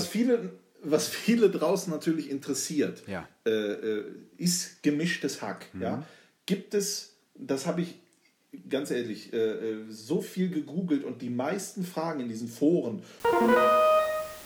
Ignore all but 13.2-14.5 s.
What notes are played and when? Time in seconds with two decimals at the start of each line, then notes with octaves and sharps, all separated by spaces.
13.25 A#4
13.33 F4
13.41 A#3
13.48 B4
13.56 D#5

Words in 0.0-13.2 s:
was viele, was viele draußen natürlich interessiert, ja. äh, äh ist gemischtes Hack. Mhm. Ja? Gibt es, das habe ich ganz ehrlich, äh, äh, so viel gegoogelt und die meisten Fragen in diesen Foren